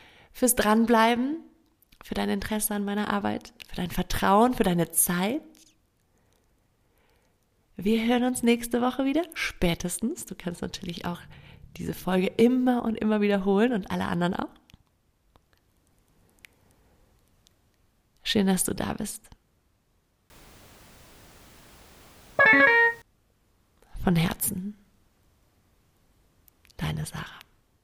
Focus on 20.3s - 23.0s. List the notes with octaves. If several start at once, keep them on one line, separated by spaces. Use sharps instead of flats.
C#5
A4
C#4
C#5
A#4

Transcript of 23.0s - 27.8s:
Von Herzen. Deine Sarah.